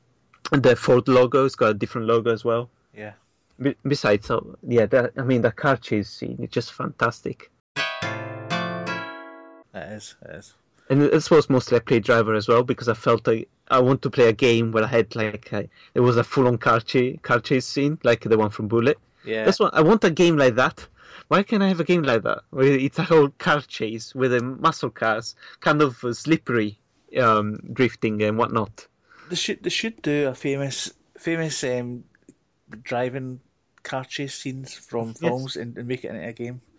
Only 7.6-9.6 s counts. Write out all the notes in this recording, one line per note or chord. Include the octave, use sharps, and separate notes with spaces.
B4 C#5 D#5 E5 F#5 G5
A2 C3 F4 A4
F3 A3 F#4 D5
C#4 E4 A#4 E5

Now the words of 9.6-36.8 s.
it is. It is. And this was mostly I played driver as well because I felt like I want to play a game where I had like a, there was a full on car chase car chase scene like the one from Bullitt. Yeah. That's what I want a game like that. Why can't I have a game like that where it's a whole car chase with the muscle cars, kind of slippery, um, drifting and whatnot. They should they should do a famous famous um, driving car chase scenes from films and, and make it into a game.